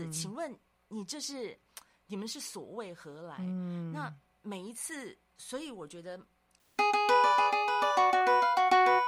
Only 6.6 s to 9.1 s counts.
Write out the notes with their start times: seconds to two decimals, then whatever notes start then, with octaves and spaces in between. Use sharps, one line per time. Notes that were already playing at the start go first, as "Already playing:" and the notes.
6.79 G#4
6.93 G#4
7.09 B4
7.24 D5
7.38 G#4
7.52 G#4
7.68 B4
7.82 D5
7.97 F#4
8.13 F#4
8.27 B4
8.42 F5
8.57 F#4
8.71 F#4
8.86 B4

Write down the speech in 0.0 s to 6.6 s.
嗯、请问你这是你们是所谓何来？嗯、那每一次，所以我觉得，